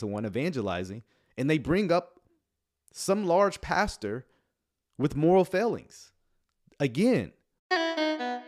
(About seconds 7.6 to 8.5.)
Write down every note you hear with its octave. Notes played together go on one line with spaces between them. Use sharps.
F#4
E4
D#4
B3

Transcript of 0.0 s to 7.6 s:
someone, evangelizing, and they bring up some large pastor with moral failings? Again,